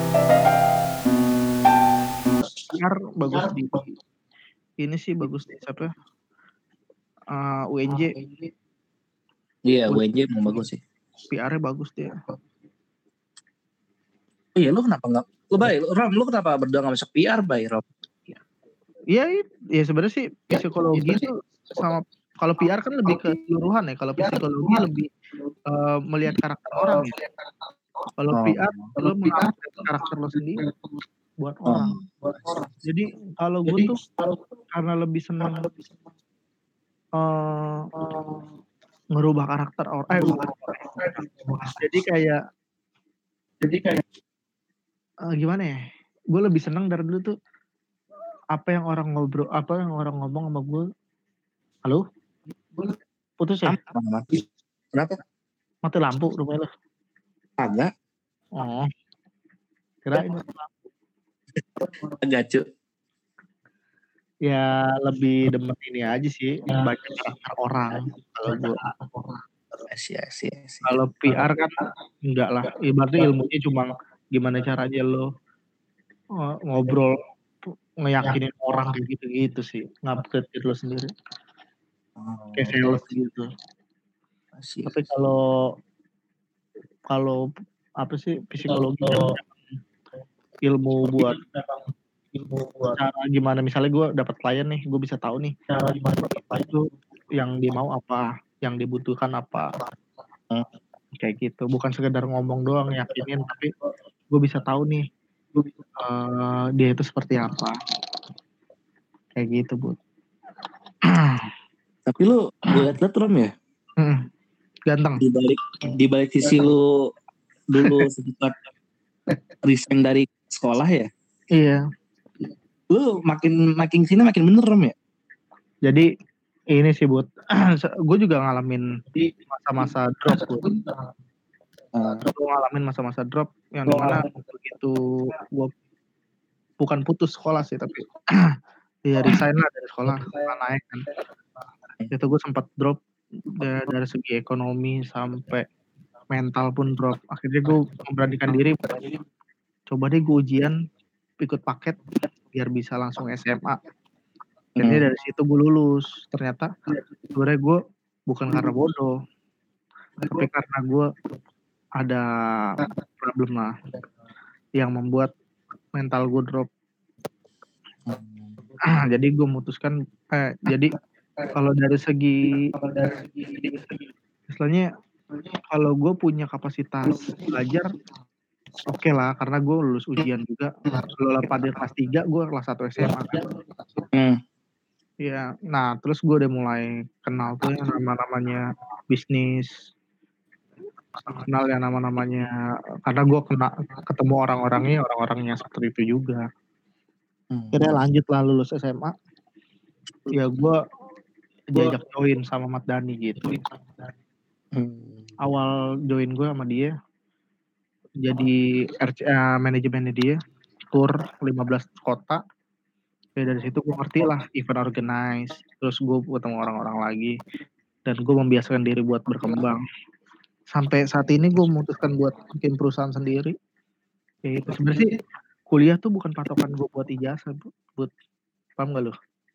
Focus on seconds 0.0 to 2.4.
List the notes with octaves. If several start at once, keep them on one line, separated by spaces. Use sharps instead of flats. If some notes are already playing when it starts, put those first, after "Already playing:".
Already playing: C3 E3
D5 E5
D#5 F5
F5 G5
B2
G5 A5
B2